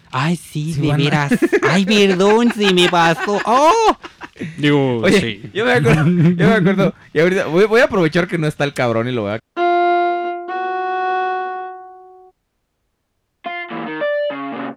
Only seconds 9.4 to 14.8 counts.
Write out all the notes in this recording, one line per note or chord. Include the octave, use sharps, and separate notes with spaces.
F4
F#4
F4
A#2 E3
D#3
D5
C#3
A#2 C#3